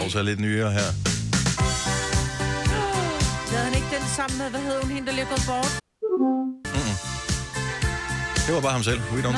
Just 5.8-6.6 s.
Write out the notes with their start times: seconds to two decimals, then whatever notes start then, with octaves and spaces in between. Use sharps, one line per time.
6.02 A4
6.10 F#4
6.18 C4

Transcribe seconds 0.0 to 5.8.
Og så lidt nyere her. Han ikke den sammen med, hvad hed hun, hende, der lige er gået bort?